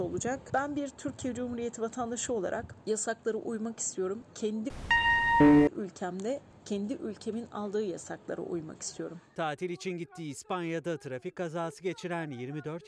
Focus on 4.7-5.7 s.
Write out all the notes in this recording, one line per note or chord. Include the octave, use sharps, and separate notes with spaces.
A#5
D3